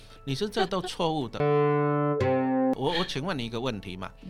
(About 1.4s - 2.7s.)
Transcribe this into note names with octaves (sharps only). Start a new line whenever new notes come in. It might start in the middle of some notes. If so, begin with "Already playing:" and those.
Already playing: D3
C3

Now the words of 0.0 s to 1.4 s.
你是这都错误的。